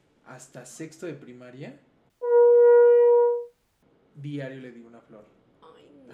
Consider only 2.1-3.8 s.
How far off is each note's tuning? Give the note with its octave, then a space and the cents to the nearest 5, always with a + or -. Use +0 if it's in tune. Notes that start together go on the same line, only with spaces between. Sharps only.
A#4 +45